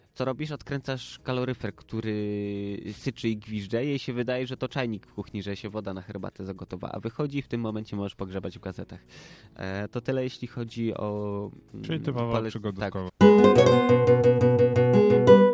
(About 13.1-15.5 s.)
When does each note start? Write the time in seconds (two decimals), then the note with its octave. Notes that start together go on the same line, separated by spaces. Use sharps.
13.21 G#3 B4
13.38 B3
13.44 C5
13.55 B2 C#5
13.66 C5
13.72 B3
13.89 B2
14.07 B2
14.24 B2
14.41 B2
14.59 B2
14.76 B2
14.93 G#3
15.10 B2
15.27 G3 B4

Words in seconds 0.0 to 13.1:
co robisz? Odkręcasz kaloryfer, który syczy i gwizdże. Jej się wydaje, że to czajnik w kuchni, że się woda na herbatę zagotowała. A wychodzi i w tym momencie możesz pogrzebać w gazetach. E, to tyle, jeśli chodzi o... mm, Czyli typowo pole- przygodówkowo.